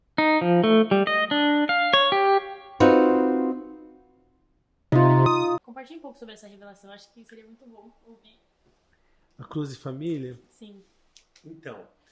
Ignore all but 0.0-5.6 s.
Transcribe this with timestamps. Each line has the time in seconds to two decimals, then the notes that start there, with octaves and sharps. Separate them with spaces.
0.18 D#4
0.41 F3
0.64 A3
0.91 G3
1.07 D#5
1.31 D4
1.69 F5
1.94 C#5
2.12 G4
2.80 C4 D#4 F4 F#4 B4
4.92 C3 D#4 F4
5.26 D#6